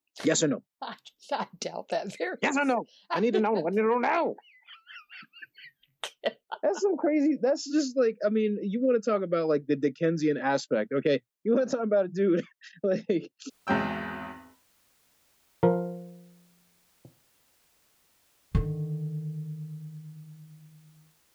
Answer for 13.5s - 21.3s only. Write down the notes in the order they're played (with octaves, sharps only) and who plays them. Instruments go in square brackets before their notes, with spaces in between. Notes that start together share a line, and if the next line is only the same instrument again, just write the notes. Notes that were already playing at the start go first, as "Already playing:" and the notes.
[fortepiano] G#1 E2 G#2 F#3 G5 E6
[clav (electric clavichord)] F3 A#4
[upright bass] D3 D#3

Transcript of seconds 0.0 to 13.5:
Yes or no? I, I doubt that very Yes or no? I need to know. I need to know now. that's some crazy. That's just like I mean, you want to talk about like the Dickensian aspect, okay? You want to talk about a dude like,